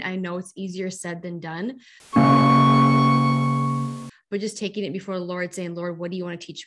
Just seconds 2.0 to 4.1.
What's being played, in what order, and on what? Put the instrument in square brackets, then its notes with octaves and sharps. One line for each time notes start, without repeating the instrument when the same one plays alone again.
[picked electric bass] C#3 A#3 C#4 [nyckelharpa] C#6